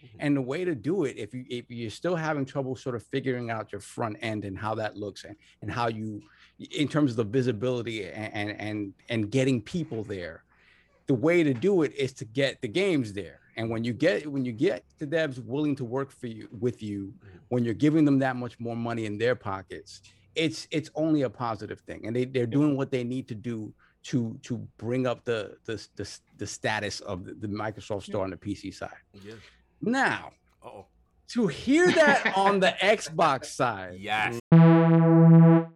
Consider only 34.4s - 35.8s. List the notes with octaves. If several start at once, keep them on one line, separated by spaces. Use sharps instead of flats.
E3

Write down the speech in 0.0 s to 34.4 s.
And the way to do it if you if you're still having trouble sort of figuring out your front end and how that looks and and how you in terms of the visibility and and and, and getting people there the way to do it is to get the games there and when you get when you get the devs willing to work for you with you when you're giving them that much more money in their pockets it's it's only a positive thing and they, they're doing what they need to do to to bring up the the the, the status of the, the microsoft store on the pc side Yeah. now Oh. to hear that on the xbox side Yes.